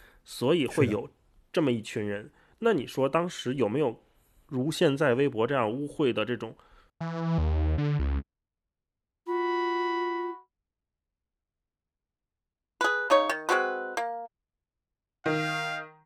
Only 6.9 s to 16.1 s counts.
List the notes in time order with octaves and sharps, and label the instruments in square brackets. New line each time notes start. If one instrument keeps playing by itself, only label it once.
[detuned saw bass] E3
D#2
D3
C#2
[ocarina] F4 [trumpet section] F#4 B5
[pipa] G#4 B4
C#3 D#4 C#5
D#3
G#3 C4 F#4 B4
A#3
[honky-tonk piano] D#3 [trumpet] F5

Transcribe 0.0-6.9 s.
所以会有这么一群人。那你说当时有没有如现在微博这样污秽的这种